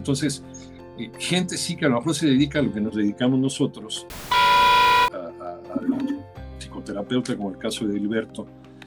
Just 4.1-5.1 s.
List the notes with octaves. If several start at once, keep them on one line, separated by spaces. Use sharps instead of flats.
A#4 B4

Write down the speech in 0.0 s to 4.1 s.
Entonces, eh, gente sí que a lo mejor se dedica a lo que nos dedicamos nosotros,